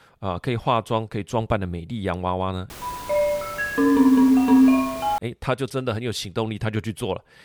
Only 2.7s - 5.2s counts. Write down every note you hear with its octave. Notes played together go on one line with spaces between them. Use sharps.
B5
D5
E6
G#6
C#4
C4
C4
F#5
C4
E5
G#5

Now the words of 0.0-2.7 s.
啊，可以化妆、可以装扮的美丽洋娃娃呢？